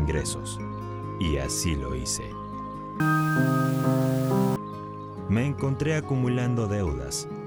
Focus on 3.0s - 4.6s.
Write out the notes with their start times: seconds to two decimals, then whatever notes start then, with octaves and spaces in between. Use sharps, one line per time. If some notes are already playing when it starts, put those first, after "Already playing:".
Already playing: D#3 D#6 G6
3.36 C3
3.84 C3
4.31 G3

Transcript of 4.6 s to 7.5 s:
Me encontré acumulando deudas,